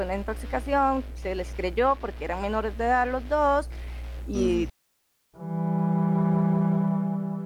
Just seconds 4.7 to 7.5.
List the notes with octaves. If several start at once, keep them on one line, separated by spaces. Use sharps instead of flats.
E3 G3